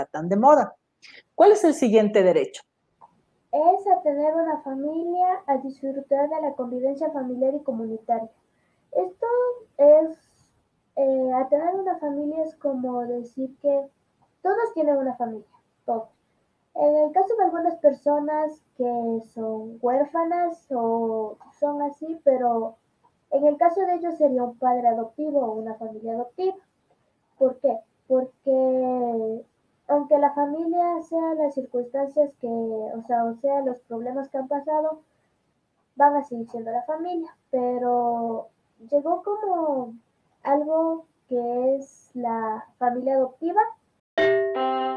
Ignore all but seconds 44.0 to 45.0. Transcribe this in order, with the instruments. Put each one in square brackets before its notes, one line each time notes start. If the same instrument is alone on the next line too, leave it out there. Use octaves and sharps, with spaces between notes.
[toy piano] G4 E5
[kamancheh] C4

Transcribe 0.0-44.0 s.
tan de moda. ¿Cuál es el siguiente derecho? Es a tener una familia, a disfrutar de la convivencia familiar y comunitaria. Esto es, eh, a tener una familia es como decir que todos tienen una familia, todos. En el caso de algunas personas que son huérfanas o son así, pero en el caso de ellos sería un padre adoptivo o una familia adoptiva. ¿Por qué? Porque aunque la familia sea las circunstancias que, o sea, o sea, los problemas que han pasado, van a seguir siendo la familia. Pero llegó como algo que es la familia adoptiva,